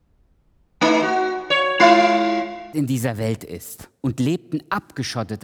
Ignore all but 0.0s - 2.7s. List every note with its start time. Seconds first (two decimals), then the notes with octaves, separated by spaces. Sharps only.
0.81 A3 D#4
1.03 F#4
1.50 C#5
1.79 G#3 E4 F4